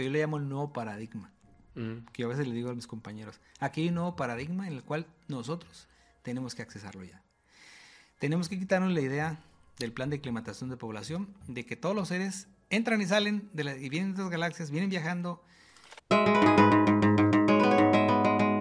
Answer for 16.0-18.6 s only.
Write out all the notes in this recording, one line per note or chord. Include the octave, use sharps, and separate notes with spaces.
G#3 E5
G#3
B4
G#2 G#4
G#2 B4
G#2
G#2
G#2
G#2
G#2
G#3 C#5
B3 B4
C#5
G#2
G#3 E5
B3
G#3
G#3